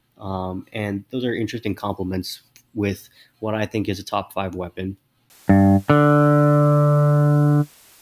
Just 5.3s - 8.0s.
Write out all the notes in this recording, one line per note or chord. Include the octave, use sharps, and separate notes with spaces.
G2
D3